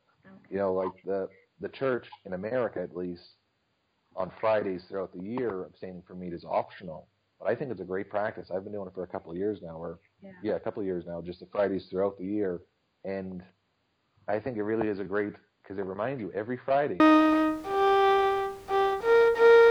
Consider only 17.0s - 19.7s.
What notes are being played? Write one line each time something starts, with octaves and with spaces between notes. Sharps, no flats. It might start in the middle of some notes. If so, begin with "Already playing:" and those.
Already playing: D#4
G4
G4
A#4
A#4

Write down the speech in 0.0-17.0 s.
Okay. You know, like the the church in America at least on Fridays throughout the year, abstaining from meat is optional. But I think it's a great practice. I've been doing it for a couple of years now, or Yeah. yeah, a couple of years now, just the Fridays throughout the year, and I think it really is a great because it reminds you every Friday.